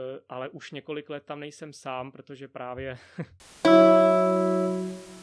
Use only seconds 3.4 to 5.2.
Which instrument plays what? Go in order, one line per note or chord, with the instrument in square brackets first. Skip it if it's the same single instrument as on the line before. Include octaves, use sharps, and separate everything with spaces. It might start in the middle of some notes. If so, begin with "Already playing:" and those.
[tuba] F#3 [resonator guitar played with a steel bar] E4 [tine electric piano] C#5 E6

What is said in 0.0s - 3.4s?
ale už několik let tam nejsem sám, protože právě